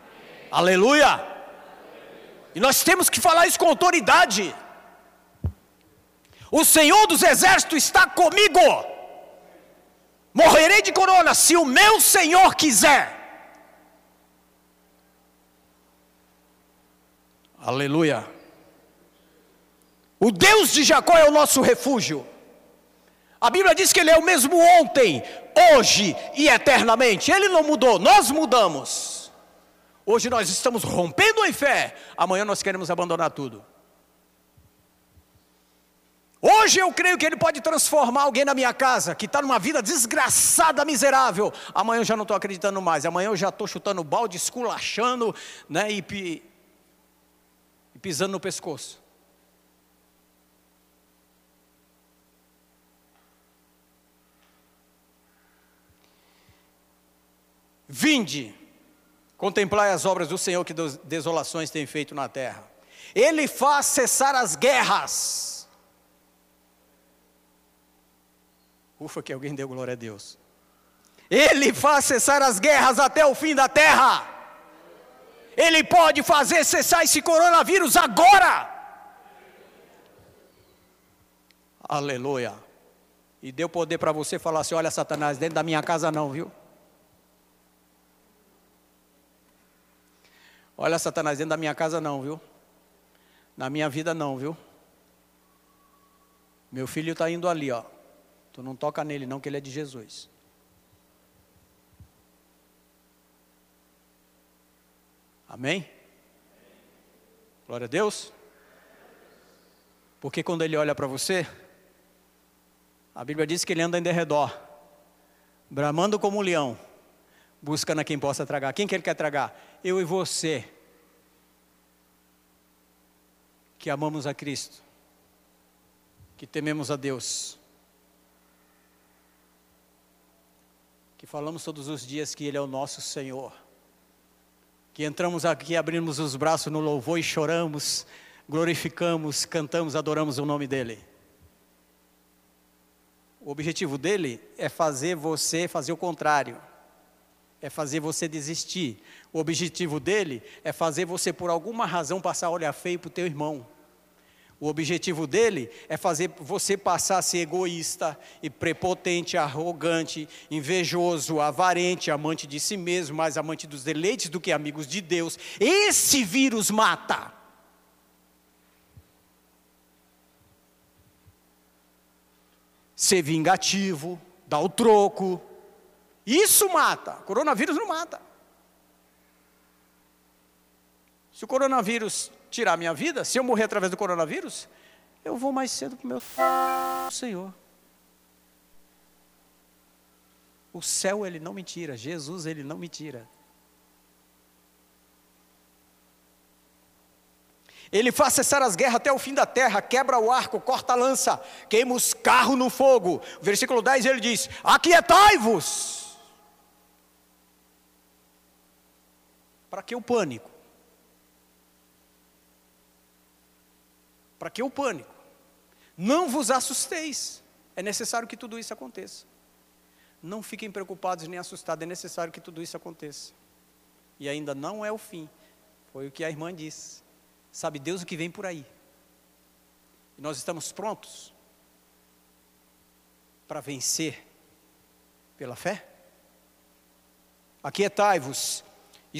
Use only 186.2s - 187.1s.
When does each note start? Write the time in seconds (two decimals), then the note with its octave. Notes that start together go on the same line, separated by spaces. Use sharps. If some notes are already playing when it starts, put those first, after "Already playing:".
186.38 C4 F4 E5
186.67 G5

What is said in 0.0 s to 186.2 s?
Aleluia. E nós temos que falar isso com autoridade. O Senhor dos Exércitos está comigo. Morrerei de corona se o meu Senhor quiser. Aleluia. O Deus de Jacó é o nosso refúgio. A Bíblia diz que Ele é o mesmo ontem, hoje e eternamente. Ele não mudou, nós mudamos. Hoje nós estamos rompendo em fé, amanhã nós queremos abandonar tudo. Hoje eu creio que Ele pode transformar alguém na minha casa, que está numa vida desgraçada, miserável. Amanhã eu já não estou acreditando mais, amanhã eu já estou chutando balde, esculachando né, e, e pisando no pescoço. Vinde, contemplai as obras do Senhor que desolações tem feito na terra. Ele faz cessar as guerras. Ufa, que alguém deu glória a Deus. Ele faz cessar as guerras até o fim da terra. Ele pode fazer cessar esse coronavírus agora. Aleluia. E deu poder para você falar assim: olha, Satanás, dentro da minha casa não, viu? Olha, Satanás, dentro da minha casa não, viu? Na minha vida não, viu? Meu filho está indo ali, ó. Tu não toca nele, não, que ele é de Jesus. Amém? Glória a Deus. Porque quando ele olha para você, a Bíblia diz que ele anda em derredor, bramando como um leão buscando a quem possa tragar. Quem que ele quer tragar? Eu e você, que amamos a Cristo, que tememos a Deus, que falamos todos os dias que Ele é o nosso Senhor, que entramos aqui, abrimos os braços no louvor e choramos, glorificamos, cantamos, adoramos o nome dEle. O objetivo dele é fazer você fazer o contrário é fazer você desistir. O objetivo dele é fazer você, por alguma razão, passar a olhar feio para o teu irmão. O objetivo dele é fazer você passar a ser egoísta e prepotente, arrogante, invejoso, avarente, amante de si mesmo, mais amante dos deleites do que amigos de Deus. Esse vírus mata. Ser vingativo, dar o troco, isso mata. Coronavírus não mata. Se o coronavírus tirar minha vida, se eu morrer através do coronavírus, eu vou mais cedo para o meu